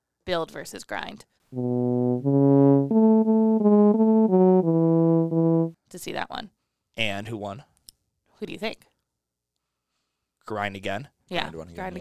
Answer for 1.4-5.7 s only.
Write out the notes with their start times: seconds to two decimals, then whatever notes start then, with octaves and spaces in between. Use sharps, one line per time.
1.53 B2
2.22 C#3
2.91 A3
3.25 A3
3.60 G#3
3.94 A3
4.29 F#3
4.63 E3
5.32 E3